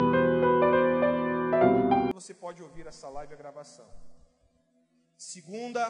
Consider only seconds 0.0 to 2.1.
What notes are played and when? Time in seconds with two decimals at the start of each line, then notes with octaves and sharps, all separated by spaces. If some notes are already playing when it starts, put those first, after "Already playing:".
Already playing: E2 B2 G3 B4
0.13 C5
0.43 B4
0.62 D5
0.73 C5
1.02 D5
1.53 E5
1.61 C2 B2 G3 C4 F5
1.91 G5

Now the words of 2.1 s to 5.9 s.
você pode ouvir essa live a gravação. Segunda